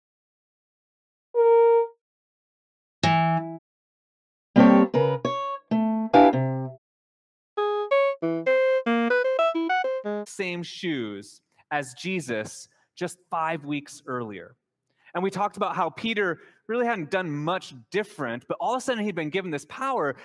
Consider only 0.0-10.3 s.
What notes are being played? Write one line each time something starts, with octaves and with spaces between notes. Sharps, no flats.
A#4
E3
G3 A#3 C4 G4 A4 C#5
C#3 A#4 B4
C#5
A3
D4 E4 G4 B4 F5 G#5
C3
G#4
C#5
E3
C5
A#3
B4
C5
E5
E4
F#5
C5
G#3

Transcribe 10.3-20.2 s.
same shoes as Jesus just five weeks earlier. And we talked about how Peter really hadn't done much different, but all of a sudden he'd been given this power.